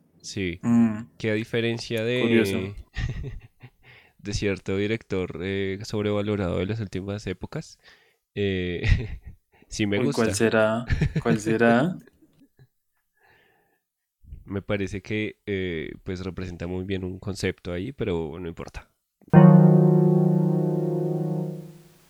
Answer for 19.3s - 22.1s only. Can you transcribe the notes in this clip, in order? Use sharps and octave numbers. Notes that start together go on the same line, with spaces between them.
D#3 F3 F#3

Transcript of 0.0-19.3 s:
sí. Mm, que a diferencia de, de cierto director eh, sobrevalorado de las últimas épocas, eh, sí me gusta. ¿cuál será? ¿Cuál será? Me parece que eh, pues representa muy bien un concepto ahí, pero no importa.